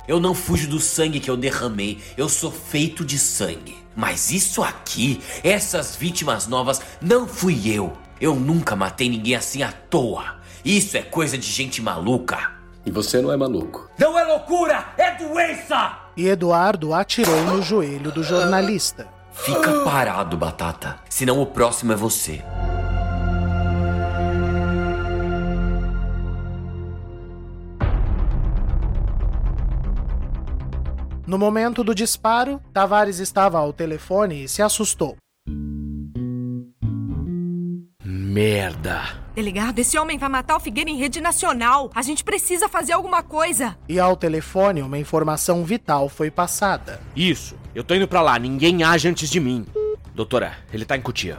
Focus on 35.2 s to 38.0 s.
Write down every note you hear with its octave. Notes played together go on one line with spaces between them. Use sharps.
D2
B2
A2 C4 C#4
D1 D#2 C#3
F3